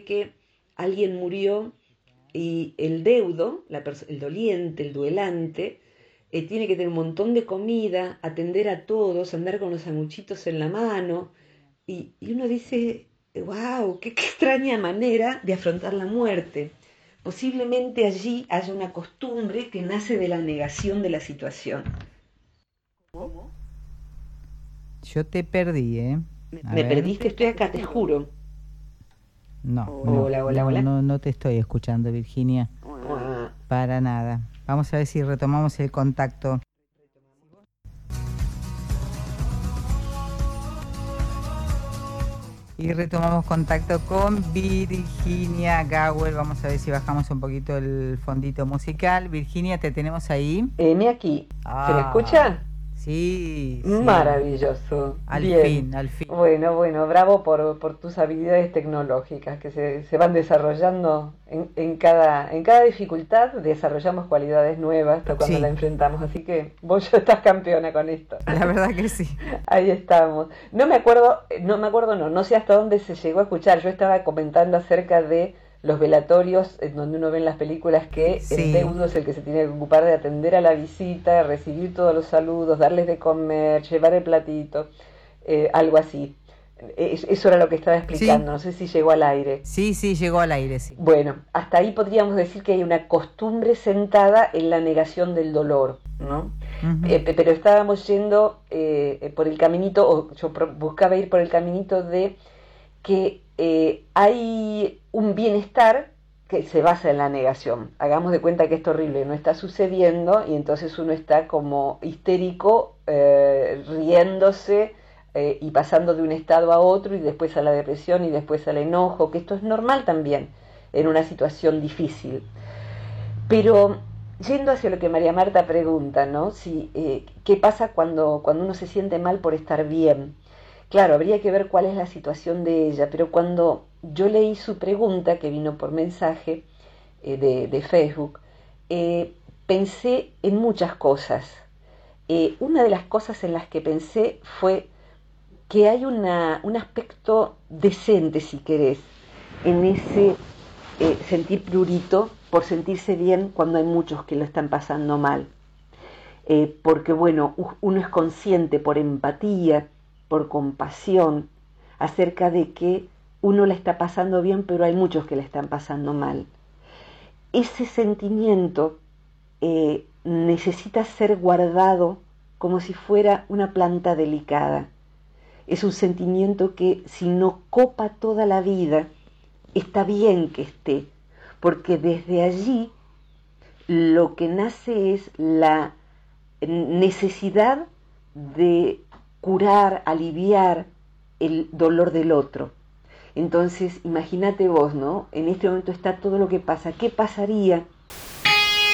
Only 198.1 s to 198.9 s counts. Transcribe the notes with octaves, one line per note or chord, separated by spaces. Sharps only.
G#4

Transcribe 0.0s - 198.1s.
que alguien murió y el deudo, el doliente, el duelante, eh, tiene que tener un montón de comida, atender a todos, andar con los sanguchitos en la mano. Y, uno dice, wow, qué, extraña manera de afrontar la muerte. Posiblemente allí haya una costumbre que nace de la negación de la situación. Yo te perdí, ¿eh? Me perdiste, estoy acá, te juro. No, hola, hola, hola. No, no te estoy escuchando, Virginia. Para nada. Vamos a ver si retomamos el contacto. Y retomamos contacto con Virginia Gawel. Vamos a ver si bajamos un poquito el fondito musical. Virginia, ¿te tenemos ahí? M aquí. ¿Se me ah. escucha? Sí, Maravilloso. Al fin, al fin. Bueno, bueno, bravo por, por tus habilidades tecnológicas que se, se van desarrollando en, en, cada, en cada dificultad. Desarrollamos cualidades nuevas cuando la enfrentamos. Así que vos ya estás campeona con esto. La verdad que sí. Ahí estamos. No me acuerdo, no me acuerdo, no, no sé hasta dónde se llegó a escuchar. Yo estaba comentando acerca de los velatorios, en donde uno ve en las películas que el deudo es el que se tiene que ocupar de atender a la visita, recibir todos los saludos, darles de comer, llevar el platito, eh, algo así. Eso era lo que estaba explicando, no sé si llegó al aire. Sí, sí, llegó al aire, sí. Bueno, hasta ahí podríamos decir que hay una costumbre sentada en la negación del dolor, ¿no? Eh, pero estábamos yendo eh, por el caminito, o yo buscaba ir por el caminito de que eh, hay un bienestar que se basa en la negación. Hagamos de cuenta que esto horrible no está sucediendo y entonces uno está como histérico, eh, riéndose eh, y pasando de un estado a otro y después a la depresión y después al enojo, que esto es normal también en una situación difícil. Pero yendo hacia lo que María Marta pregunta, ¿no? Si, ¿Qué pasa cuando, cuando uno se siente mal por estar bien? Claro, habría que ver cuál es la situación de ella, pero cuando yo leí su pregunta, que vino por mensaje eh, de, Facebook, eh, pensé en muchas cosas. Eh, una de las cosas en las que pensé fue que hay un aspecto decente, si querés, en ese sentir prurito por sentirse bien cuando hay muchos que lo están pasando mal. porque bueno, uno es consciente por empatía, por compasión acerca de que uno la está pasando bien, pero hay muchos que la están pasando mal. Ese sentimiento eh, necesita ser guardado como si fuera una planta delicada. Es un sentimiento que si no copa toda la vida, está bien que esté, porque desde allí lo que nace es la necesidad de curar, aliviar el dolor del otro. Entonces, imagínate vos, ¿no? En este momento está todo lo que pasa. ¿Qué pasaría